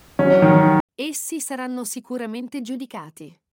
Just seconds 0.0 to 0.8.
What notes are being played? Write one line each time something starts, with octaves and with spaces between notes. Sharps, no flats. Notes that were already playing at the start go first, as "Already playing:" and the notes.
F#3 C#4
D#3